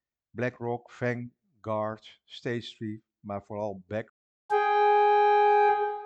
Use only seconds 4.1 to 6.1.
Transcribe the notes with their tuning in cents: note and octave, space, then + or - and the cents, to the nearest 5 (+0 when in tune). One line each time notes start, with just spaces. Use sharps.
G#4 +0 G5 +0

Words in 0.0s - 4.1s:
BlackRock, Vanguard, State Street, maar vooral